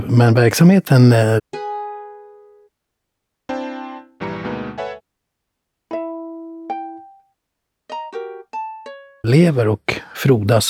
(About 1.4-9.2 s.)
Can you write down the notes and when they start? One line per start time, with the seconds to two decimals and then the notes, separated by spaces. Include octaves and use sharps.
1.53 G#4 B4
3.49 C4 D4 E4 C5 G5 A5
4.20 A#1 G2 E3 G3 A#5 C#7
4.44 D2 B2 G#3 A#3 D#4 B4
4.78 A4 B4 C#5 E5 F#5 G#5
5.91 E4 E5 B5
6.70 G5
7.89 D#5 A#5
8.12 F#4 G4 A#4
8.53 A5
8.86 C#5